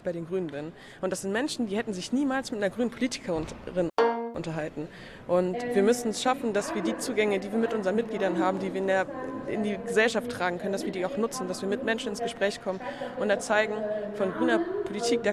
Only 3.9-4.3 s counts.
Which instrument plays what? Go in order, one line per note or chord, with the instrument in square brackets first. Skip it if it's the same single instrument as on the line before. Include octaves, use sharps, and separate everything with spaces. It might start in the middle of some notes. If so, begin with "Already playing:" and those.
[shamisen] A#3